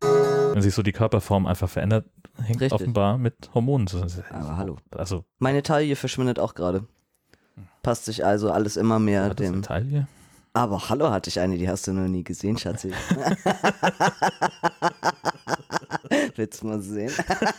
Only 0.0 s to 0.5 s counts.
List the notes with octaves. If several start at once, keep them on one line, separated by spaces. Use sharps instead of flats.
C#3 E3 B3 G#4
G#4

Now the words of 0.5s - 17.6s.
wenn sich so die Körperform einfach verändert, hängt Richtig. offenbar mit Hormonen zusammen. Aber hallo. Also, Meine Taille verschwindet auch gerade. Passt sich also alles immer mehr hat dem. eine Taille? Aber hallo hatte ich eine, die hast du noch nie gesehen, Schatzi. Willst du mal sehen?